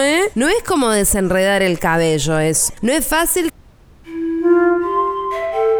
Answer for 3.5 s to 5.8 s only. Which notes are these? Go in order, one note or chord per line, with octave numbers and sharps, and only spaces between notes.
E4
F4
G4 C6
E5
A4 G5